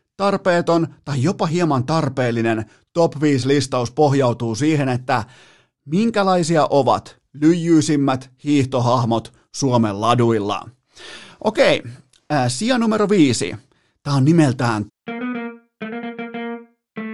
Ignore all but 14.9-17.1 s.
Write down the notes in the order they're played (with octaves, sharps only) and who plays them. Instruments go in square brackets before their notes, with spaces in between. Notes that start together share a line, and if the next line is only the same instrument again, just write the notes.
[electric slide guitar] A#3
B3
A#3
A3
A#3
A#3
A#3
A#3
A3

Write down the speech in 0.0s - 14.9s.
tarpeeton tai jopa hieman tarpeellinen top 5 listaus pohjautuu siihen, että minkälaisia ovat lyijyisimmät hiihtohahmot Suomen laduilla. Okei, ää, sija numero viisi. Tämä on nimeltään